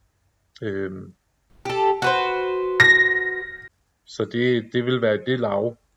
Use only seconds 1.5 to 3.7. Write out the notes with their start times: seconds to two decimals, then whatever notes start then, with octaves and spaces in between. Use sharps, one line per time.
1.65 G4 A4
2.02 F#4 B4 C5
2.80 A#6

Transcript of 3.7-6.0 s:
så det, det vil være det lav.